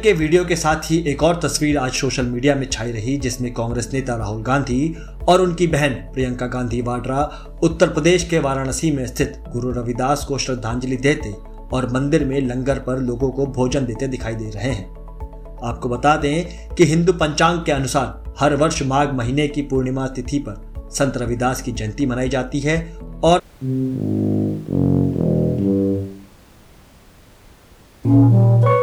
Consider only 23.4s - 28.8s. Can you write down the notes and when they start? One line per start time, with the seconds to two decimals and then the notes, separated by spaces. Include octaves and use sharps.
23.62 C3
23.94 G#1
24.68 F#1
25.14 E1
25.59 G2
28.05 A#2 C#4
28.30 G3
28.63 B4 C#5 C#6